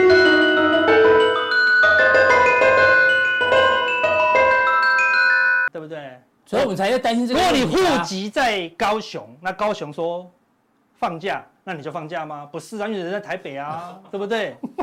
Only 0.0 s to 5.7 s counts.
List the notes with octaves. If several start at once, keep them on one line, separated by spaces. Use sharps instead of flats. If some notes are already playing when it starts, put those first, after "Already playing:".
Already playing: F#4 C7
E4 F#6
D#4 F#7
F#7
D#4 E6
E4 F#7
A4 G6
B4 E6
F#7
D#6
F#6
F#6
D#5 D#6
C5 A6
C5 A6
B4 C7
B4 D#7
C5 C7
C5 F#6
F#6
F#7
D#7
B4 F#7
C5 F#7
B4
B5
E7
D#5 E7
B5
C5 C7
G6
E6
G6
D#7
F#6
A6
F#6